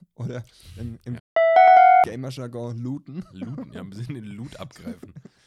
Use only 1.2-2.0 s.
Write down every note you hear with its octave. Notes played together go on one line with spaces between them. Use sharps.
E5
F#5
F#5
F5